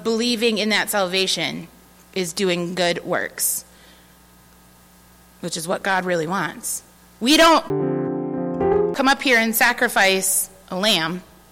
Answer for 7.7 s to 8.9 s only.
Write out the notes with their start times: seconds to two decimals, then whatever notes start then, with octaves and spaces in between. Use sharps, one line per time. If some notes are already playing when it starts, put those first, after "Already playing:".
Already playing: D3 G4
7.80 F3 C4
8.07 D3
8.34 F3 C4
8.60 F3 G4
8.71 G#4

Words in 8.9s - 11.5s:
come up here and sacrifice a lamb,